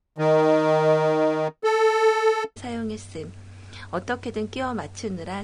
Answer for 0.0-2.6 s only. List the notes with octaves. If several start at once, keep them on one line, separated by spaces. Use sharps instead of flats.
D#3
A4